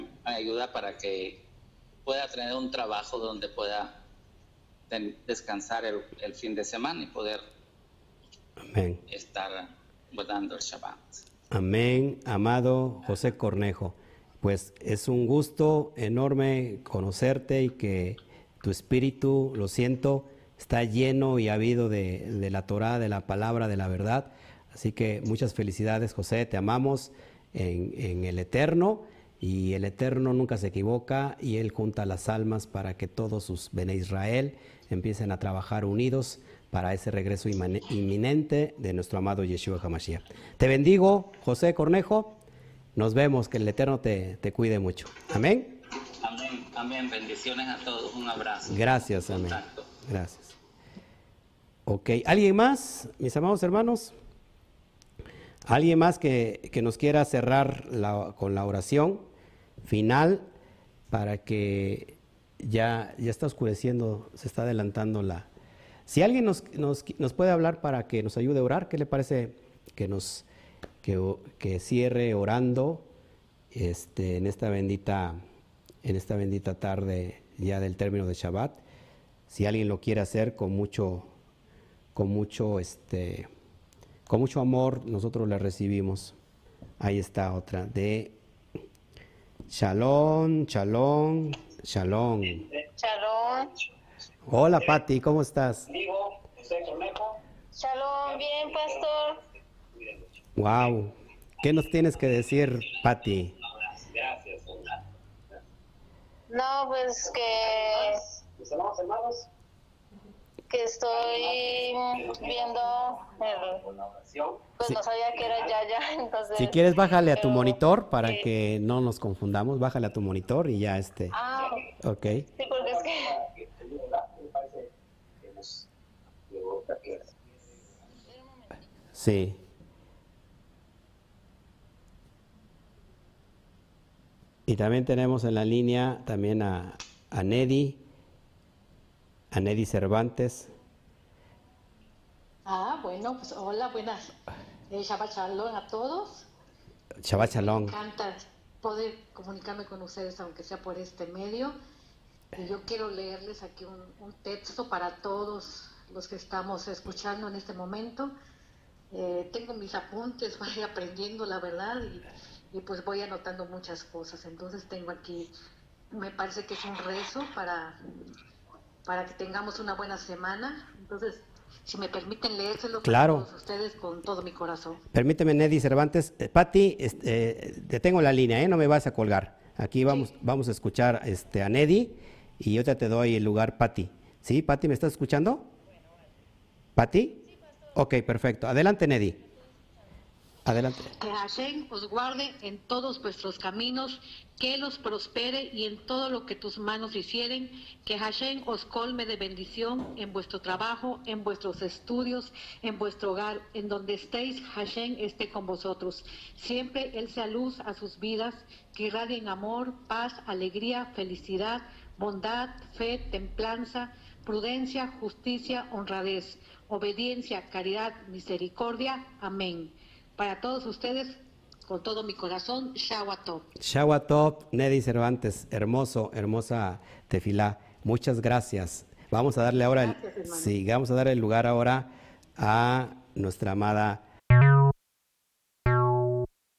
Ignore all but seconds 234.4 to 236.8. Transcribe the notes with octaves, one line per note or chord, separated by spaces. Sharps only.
B2
C#3
B2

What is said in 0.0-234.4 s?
me ayuda para que pueda tener un trabajo donde pueda descansar el, el fin de semana y poder Amén. estar guardando el Shabbat. Amén, amado José Cornejo. Pues es un gusto enorme conocerte y que tu espíritu, lo siento, está lleno y habido de, de la Torah, de la palabra, de la verdad. Así que muchas felicidades, José, te amamos en, en el Eterno y el Eterno nunca se equivoca y Él junta las almas para que todos sus Bene Israel empiecen a trabajar unidos para ese regreso inminente de nuestro amado Yeshua HaMashiach. Te bendigo, José Cornejo. Nos vemos, que el Eterno te, te cuide mucho. Amén. Amén, amén. Bendiciones a todos. Un abrazo. Gracias, amén. Gracias. Ok, ¿alguien más, mis amados hermanos? ¿Alguien más que, que nos quiera cerrar la- con la oración final para que ya, ya está oscureciendo, se está adelantando la... Si alguien nos, nos, nos puede hablar para que nos ayude a orar, ¿qué le parece que nos que, cierre orando este, en esta bendita en esta bendita tarde ya del término de Shabbat? Si alguien lo quiere hacer con mucho con mucho este Con mucho amor nosotros la recibimos. Ahí está otra de Shalom, Shalom, Shalom. Shalom. Hola Patti, ¿cómo estás? Shalom, bien, pastor. Wow. ¿Qué nos tienes que decir, Patti? No, pues que que estoy viendo pues Sí. no sabía que era ya ya entonces Si quieres, bájale a tu monitor para sí. que no nos confundamos. Bájale a tu monitor y ya este. ah Ok. sí porque es que Sí. Y también tenemos en la línea también a, a Nedi, a Nedi Cervantes. Ah, bueno, pues hola, buenas. Eh, Shabbat Shalom a todos. Shabbat Me Shalom. encanta poder comunicarme con ustedes, aunque sea por este medio. Y yo quiero leerles aquí un, un texto para todos los que estamos escuchando en este momento. Eh, tengo mis apuntes, voy aprendiendo la verdad y, y pues voy anotando muchas cosas. Entonces tengo aquí, me parece que es un rezo para, para que tengamos una buena semana. Entonces, si me permiten leérselo Claro. todos ustedes con todo mi corazón. Permíteme, Nedi Cervantes. Eh, Patti, este, eh, te tengo la línea, ¿eh? no me vas a colgar. Aquí vamos, vamos a escuchar este, a Nedi y yo te, te doy el lugar, Patti. ¿Sí, Patti, me estás escuchando? ¿Patti? Ok, perfecto. Adelante, Nedi. Adelante. Que Hashem os guarde en todos vuestros caminos, que los prospere y en todo lo que tus manos hicieren, que Hashem os colme de bendición en vuestro trabajo, en vuestros estudios, en vuestro hogar, en donde estéis, Hashem esté con vosotros. Siempre Él sea luz a sus vidas, que irradien amor, paz, alegría, felicidad, bondad, fe, templanza, prudencia, justicia, honradez, obediencia, caridad, misericordia. Amén. Para todos ustedes, con todo mi corazón, Shawatov. Shawatop, Nedi Cervantes, hermoso, hermosa tefilá. Muchas gracias. Vamos a darle ahora el, Gracias, sí, vamos a dar el lugar ahora a nuestra amada